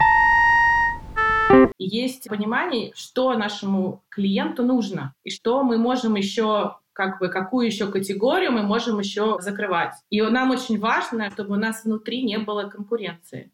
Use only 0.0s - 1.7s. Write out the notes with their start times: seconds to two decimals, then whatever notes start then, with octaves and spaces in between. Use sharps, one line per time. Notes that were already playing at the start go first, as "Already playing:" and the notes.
0.01 A5 A#5
1.17 A4
1.50 C4 G4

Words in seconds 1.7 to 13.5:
И есть понимание, что нашему клиенту нужно, и что мы можем еще как бы какую еще категорию мы можем еще закрывать. И нам очень важно, чтобы у нас внутри не было конкуренции.